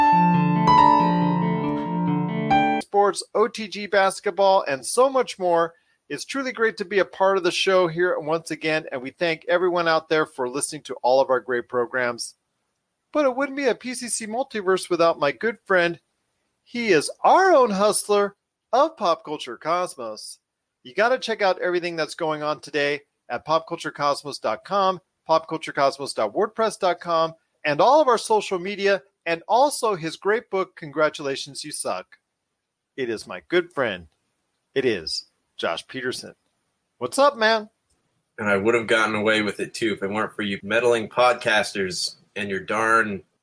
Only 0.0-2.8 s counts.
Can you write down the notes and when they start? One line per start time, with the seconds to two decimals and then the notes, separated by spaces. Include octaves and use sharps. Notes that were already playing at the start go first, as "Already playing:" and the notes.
Already playing: D4 A5
0.12 F3
0.34 D3
0.56 A3
0.67 B5
0.78 D4 A#5
1.00 F3
1.21 D3
1.42 A3
1.64 D4
1.85 F3
2.08 D3
2.29 A3
2.51 D4 G5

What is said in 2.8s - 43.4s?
Sports, OTG Basketball, and so much more. It's truly great to be a part of the show here once again, and we thank everyone out there for listening to all of our great programs. But it wouldn't be a PCC Multiverse without my good friend. He is our own hustler of Pop Culture Cosmos. You got to check out everything that's going on today at popculturecosmos.com, popculturecosmos.wordpress.com, and all of our social media, and also his great book, Congratulations, You Suck. It is my good friend. It is Josh Peterson. What's up, man? And I would have gotten away with it too if it weren't for you meddling podcasters and your darn